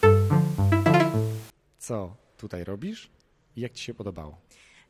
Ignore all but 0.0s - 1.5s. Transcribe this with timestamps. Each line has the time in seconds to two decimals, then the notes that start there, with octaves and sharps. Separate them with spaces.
0.03 G2 A4
0.30 D3 F3
0.58 G2
0.72 E4
0.86 D3 F3 E4
0.94 F4
1.00 E4
1.14 A2